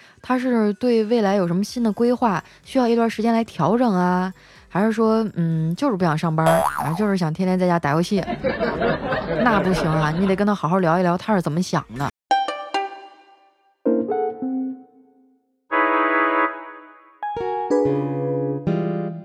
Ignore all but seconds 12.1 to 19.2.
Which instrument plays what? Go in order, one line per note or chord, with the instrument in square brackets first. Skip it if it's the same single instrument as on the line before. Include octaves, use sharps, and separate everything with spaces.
[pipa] G5
D5
G4
[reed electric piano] A#3 C#4 D4 E4 A#4 C5
G#4 A4 F#5
C4
[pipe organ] D#4 E4 G#4 B4 C#5
[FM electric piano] G#5
[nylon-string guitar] F#4 A#4
[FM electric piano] D4 G#4 B4
[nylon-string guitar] C#3 F4
[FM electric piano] E3 [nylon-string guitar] G3 G#3 F4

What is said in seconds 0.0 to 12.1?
他是对未来有什么新的规划，需要一段时间来调整啊？还是说，嗯，就是不想上班啊，就是想天天在家打游戏，那不行啊，你得跟他好好聊一聊，他是怎么想的。